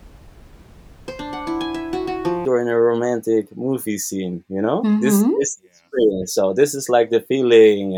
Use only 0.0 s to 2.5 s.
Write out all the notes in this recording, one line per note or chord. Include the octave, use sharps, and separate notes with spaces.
C5
D4
F#5
E4
G#5
E5
F#4
F#4
F3